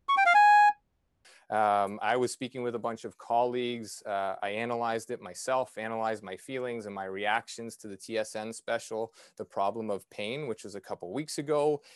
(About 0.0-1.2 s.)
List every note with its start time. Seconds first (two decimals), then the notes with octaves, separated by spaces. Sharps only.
0.09 C#6
0.17 G5
0.26 F5
0.34 G#5